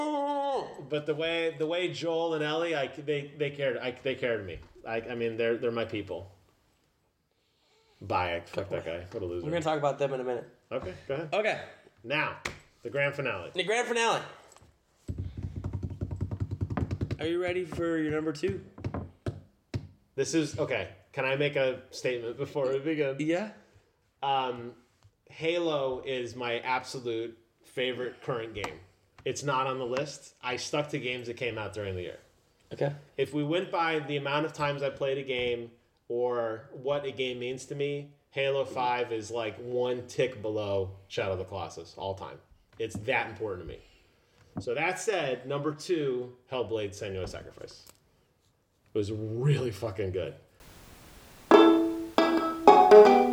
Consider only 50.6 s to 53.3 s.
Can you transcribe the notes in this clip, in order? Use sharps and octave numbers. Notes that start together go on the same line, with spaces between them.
E4 A4
E4
E4
F#3 F#5 G#5
G#3
B3 G4